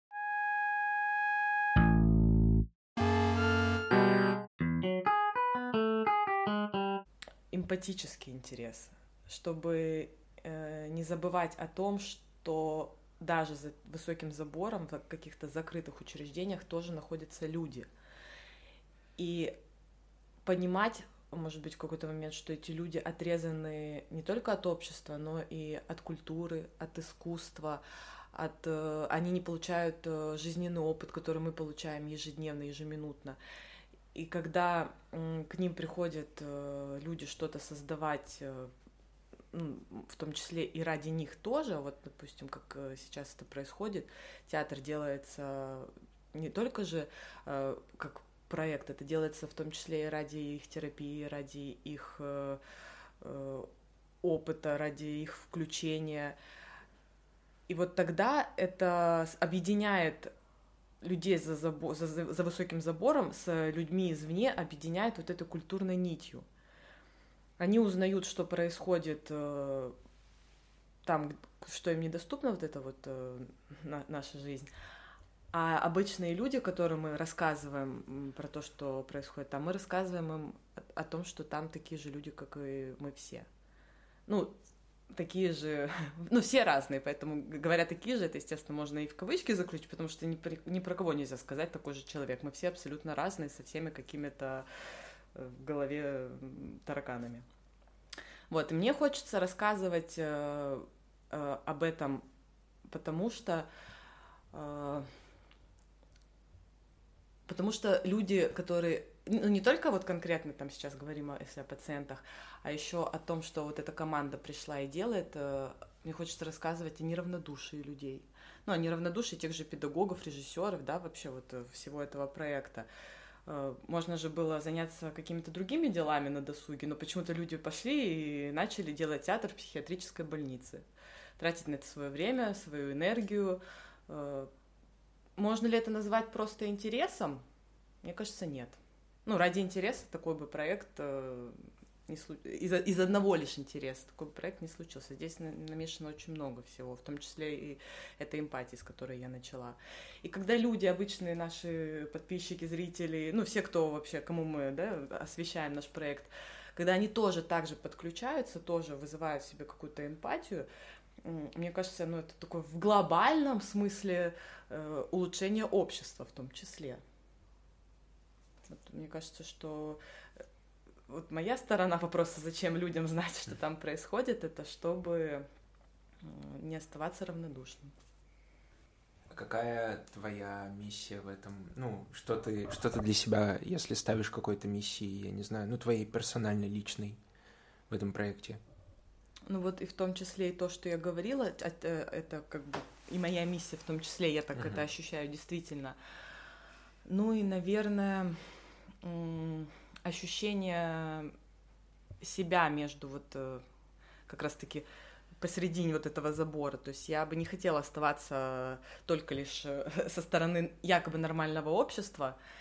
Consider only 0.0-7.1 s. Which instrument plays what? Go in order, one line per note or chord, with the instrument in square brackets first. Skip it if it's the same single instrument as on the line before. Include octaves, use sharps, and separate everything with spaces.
[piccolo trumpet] G#5
[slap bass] A1
[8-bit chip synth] F#2 A#3 [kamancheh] G#4 A5
[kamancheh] A4 F6
[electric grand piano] B2 G3 [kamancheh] G#3 [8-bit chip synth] G6
[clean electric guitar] E2
F#3
G#4
B4
B3
A3
G#4
G4
G#3
G3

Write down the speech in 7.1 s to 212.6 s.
эмпатический интерес, чтобы не забывать о том, что даже за высоким забором в каких-то закрытых учреждениях тоже находятся люди. И понимать может быть, в какой-то момент, что эти люди отрезаны не только от общества, но и от культуры, от искусства, от, э, они не получают э, жизненный опыт, который мы получаем ежедневно, ежеминутно. И когда к ним приходят э, люди что-то создавать, в том числе и ради них тоже, вот, допустим, как сейчас это происходит, театр делается не только же как проект. Это делается в том числе и ради их терапии, ради их э, э, опыта, ради их включения. И вот тогда это объединяет людей за, забо, за, за высоким забором с людьми извне, объединяет вот этой культурной нитью. Они узнают, что происходит э, там, что им недоступно, вот это вот э, на, наша жизнь. А обычные люди, которым мы рассказываем про то, что происходит там, мы рассказываем им о том, что там такие же люди, как и мы все. Ну, такие же, ну, все разные, поэтому, говоря такие же, это, естественно, можно и в кавычки заключить, потому что ни, ни про кого нельзя сказать такой же человек. Мы все абсолютно разные, со всеми какими-то в голове тараканами. Вот, и мне хочется рассказывать э, э, об этом, потому что э, Потому что люди, которые ну, не только вот конкретно там сейчас говорим о, если о пациентах, а еще о том, что вот эта команда пришла и делает, э, мне хочется рассказывать о неравнодушии людей. Ну, о неравнодушии тех же педагогов, режиссеров, да, вообще вот э, всего этого проекта. Э, можно же было заняться какими-то другими делами на досуге, но почему-то люди пошли и начали делать театр в психиатрической больнице. Тратить на это свое время, свою энергию, можно ли это назвать просто интересом? Мне кажется, нет. Ну, ради интереса такой бы проект э, не слу... из, из одного лишь интереса такой проект не случился. Здесь намешано очень много всего, в том числе и этой эмпатии, с которой я начала. И когда люди, обычные наши подписчики, зрители, ну, все, кто вообще, кому мы да, освещаем наш проект, когда они тоже так же подключаются, тоже вызывают в себе какую-то эмпатию, мне кажется, ну, это такое в глобальном смысле э, улучшение общества в том числе. Вот, мне кажется, что вот моя сторона вопроса, зачем людям знать, что там происходит, это чтобы э, не оставаться равнодушным. Какая твоя миссия в этом? Ну, что ты, что ты для себя, если ставишь какой-то миссии, я не знаю, ну, твоей персональной, личной в этом проекте? Ну вот и в том числе и то, что я говорила, это, это как бы и моя миссия в том числе, я так uh-huh. это ощущаю действительно. Ну и, наверное, ощущение себя между вот э, как раз-таки посередине вот этого забора. То есть я бы не хотела оставаться только лишь э, со стороны якобы нормального общества